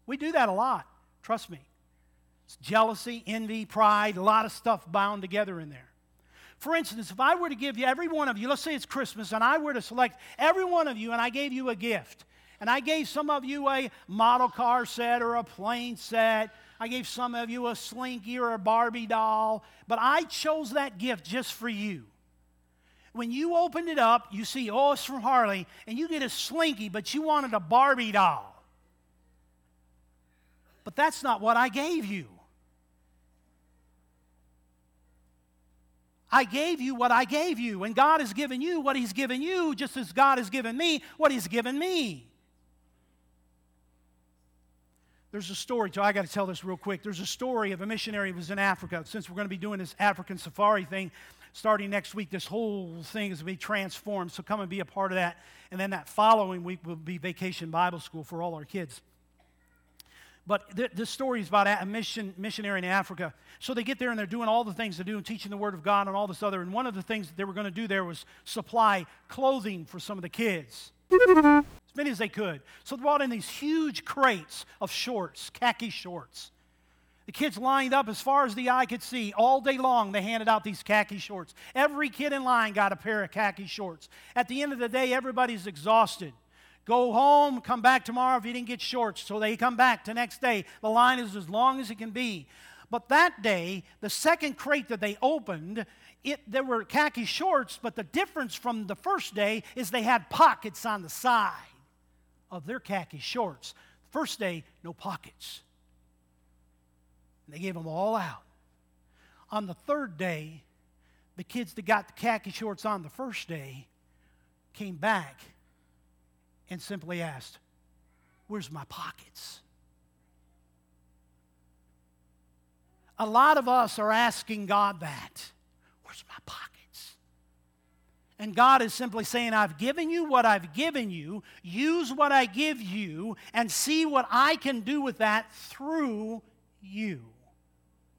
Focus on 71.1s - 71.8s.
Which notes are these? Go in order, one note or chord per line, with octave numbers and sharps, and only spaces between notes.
F#4
B4
F#4
D#4
D4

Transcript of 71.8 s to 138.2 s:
many as they could. So they brought in these huge crates of shorts, khaki shorts. The kids lined up as far as the eye could see. All day long, they handed out these khaki shorts. Every kid in line got a pair of khaki shorts. At the end of the day, everybody's exhausted. Go home, come back tomorrow if you didn't get shorts. So they come back the next day. The line is as long as it can be. But that day, the second crate that they opened, it, there were khaki shorts, but the difference from the first day is they had pockets on the side of their khaki shorts. First day, no pockets. They gave them all out. On the third day, the kids that got the khaki shorts on the first day came back and simply asked, Where's my pockets? A lot of us are asking God that. Where's my pockets? And God is simply saying, I've given you what I've given you. Use what I give you and see what I can do with that through you